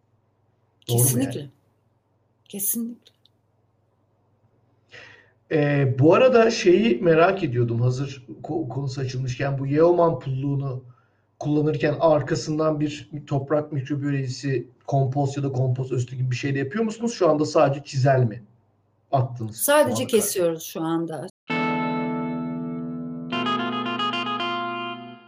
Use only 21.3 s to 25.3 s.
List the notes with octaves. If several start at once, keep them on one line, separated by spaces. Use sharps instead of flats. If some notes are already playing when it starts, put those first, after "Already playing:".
E2 D3 G#3 A4
B2 A3 F4
G#4
F4
G#4
F4
G#4
F4
G#4
F4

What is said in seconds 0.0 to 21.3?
Doğru Kesinlikle. Yani? Kesinlikle. Ee, bu arada şeyi merak ediyordum hazır konusu açılmışken bu Yeoman pulluğunu kullanırken arkasından bir toprak mikrobiyolojisi kompost ya da kompost üstü gibi bir şey de yapıyor musunuz? Şu anda sadece çizel mi? Attınız. Sadece kesiyoruz şu anda.